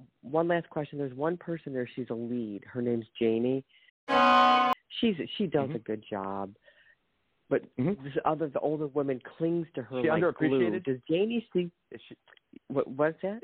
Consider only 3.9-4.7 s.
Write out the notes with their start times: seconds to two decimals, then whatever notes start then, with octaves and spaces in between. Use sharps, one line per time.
4.10 D#3 B3 C#4 C6